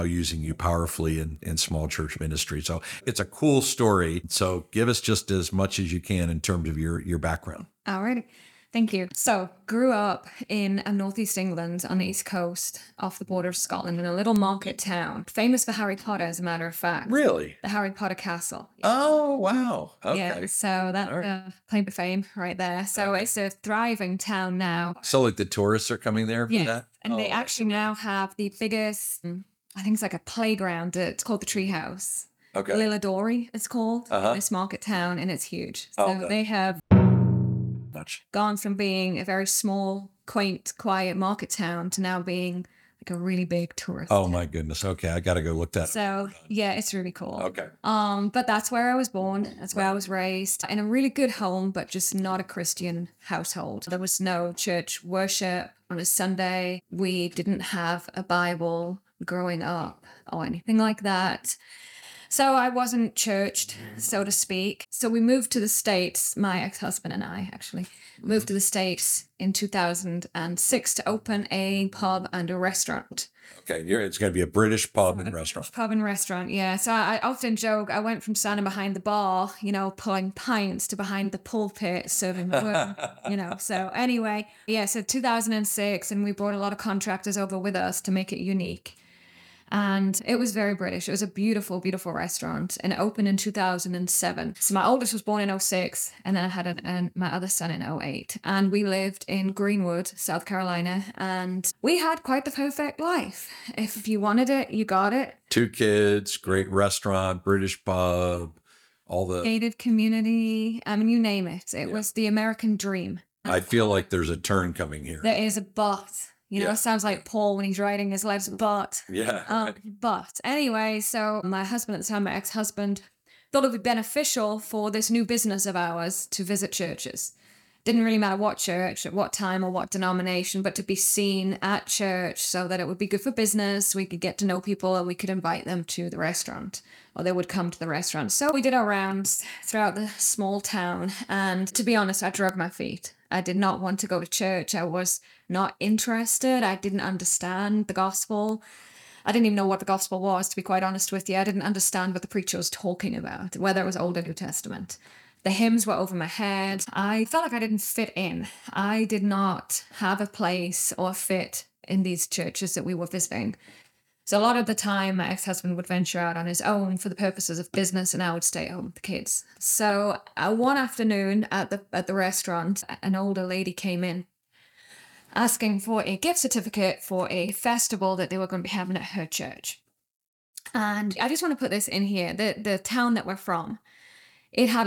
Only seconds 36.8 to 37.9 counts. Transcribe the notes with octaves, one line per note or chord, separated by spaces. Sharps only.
G2 B2 F#3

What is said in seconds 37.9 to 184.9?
Much. gone from being a very small, quaint, quiet market town to now being like a really big tourist. Oh my goodness. Okay, I got to go look that. up. So yeah, it's really cool. Okay. Um, but that's where I was born. That's where I was raised in a really good home, but just not a Christian household. There was no church worship on a Sunday. We didn't have a Bible growing up or anything like that. So I wasn't churched, so to speak. So we moved to the States, my ex husband and I actually moved to the States in 2006 to open a pub and a restaurant. Okay. You're, it's going to be a British pub and restaurant. Pub and restaurant, yeah. So I, I often joke I went from standing behind the bar, you know, pulling pints to behind the pulpit serving the word, you know. So anyway, yeah, so 2006, and we brought a lot of contractors over with us to make it unique. And it was very British. It was a beautiful, beautiful restaurant and it opened in 2007. So my oldest was born in 06 and then I had an, an, my other son in 08. And we lived in Greenwood, South Carolina. And we had quite the perfect life. If you wanted it, you got it. Two kids, great restaurant, British pub, all the. Gated community. I mean, you name it. It was the American dream. I feel like there's a turn coming here. There is a but. You know, Yeah. it sounds like Paul when he's writing his letters, but. Yeah. Um, but anyway, so my husband at the time, my ex husband, thought it would be beneficial for this new business of ours to visit churches. Didn't really matter what church, at what time, or what denomination, but to be seen at church so that it would be good for business. We could get to know people and we could invite them to the restaurant or they would come to the restaurant. So we did our rounds throughout the small town. And to be honest, I drug my feet. I did not want to go to church. I was not interested. I didn't understand the gospel. I didn't even know what the gospel was, to be quite honest with you. I didn't understand what the preacher was talking about, whether it was Old or New Testament. The hymns were over my head. I felt like I didn't fit in. I did not have a place or fit in these churches that we were visiting. So a lot of the time, my ex-husband would venture out on his own for the purposes of business, and I would stay home with the kids. So uh, one afternoon at the at the restaurant, an older lady came in asking for a gift certificate for a festival that they were going to be having at her church. And I just want to put this in here. The the town that we're from, it had